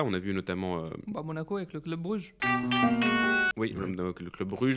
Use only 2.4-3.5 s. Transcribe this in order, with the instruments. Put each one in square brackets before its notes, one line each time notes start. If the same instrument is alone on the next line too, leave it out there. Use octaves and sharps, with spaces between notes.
[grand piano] B2 [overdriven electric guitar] G4
[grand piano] B2
[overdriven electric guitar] G4
[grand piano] A#3
[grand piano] G#3 [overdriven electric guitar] F#4
[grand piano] G4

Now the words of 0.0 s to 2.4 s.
On a vu notamment. Euh, bah, Monaco avec le club Bruges.